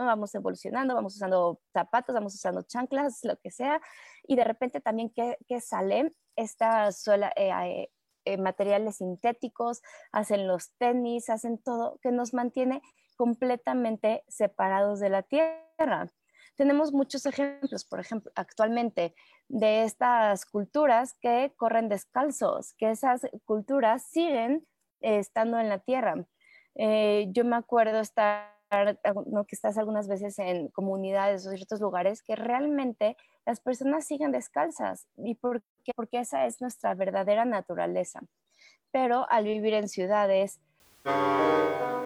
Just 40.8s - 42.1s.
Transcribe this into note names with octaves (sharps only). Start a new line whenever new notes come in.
G2 C#3
D#3
B3